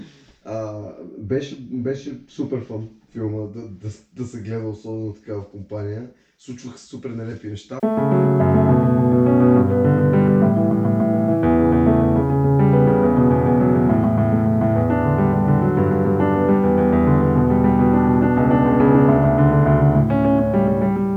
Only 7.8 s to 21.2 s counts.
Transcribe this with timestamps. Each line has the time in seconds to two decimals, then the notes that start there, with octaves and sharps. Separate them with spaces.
7.83 A3
7.97 C#3
8.11 F#3
8.25 F#3
8.40 F#2
8.54 A3
8.68 B2
8.83 B2
8.98 B2
9.12 B2
9.26 C#4
9.40 B2
9.55 G2
9.70 B3
9.84 D3
9.99 D3
10.13 G3
10.27 G3
10.42 A2
10.56 E3
10.71 A2
10.85 A2
11.00 A2
11.14 E3
11.28 E3
11.43 E2
11.57 C#3
11.72 E2
11.86 A3
12.01 E2
12.15 C#3
12.30 C#3
12.44 C#3
12.59 G3
12.73 B3
12.87 C#3
13.03 E2
13.17 B2
13.30 E2
13.46 E2
13.60 F#3
13.74 E2
13.89 A2
14.04 A2
14.18 A2
14.33 A3
14.46 A2
14.61 A2
14.75 E2
14.90 D4
15.04 D3
15.18 G3
15.34 G3
15.48 D3
15.62 F#3
15.77 G2
15.91 G2
16.05 G2
16.20 D4
16.34 B3
16.49 G3
16.63 E2
16.78 E2
16.92 E2
17.06 D3
17.22 E2
17.36 B2
17.50 G3
17.64 G3
17.79 B2
17.93 D4
18.07 B2
18.22 D4
18.37 C#2
18.51 D4
18.65 C#2
18.80 C#3
18.95 D4
19.08 D2
19.24 D2
19.38 D3
19.52 D3
19.66 D2
19.81 D3
19.95 A2
20.10 C#4
20.24 C#4
20.39 C#4
20.54 G3
20.67 G3
20.81 G3
20.96 G3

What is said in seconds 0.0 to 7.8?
А, беше, беше супер фан филма да, да, да се гледа особено така в компания. Случваха се супер нелепи неща.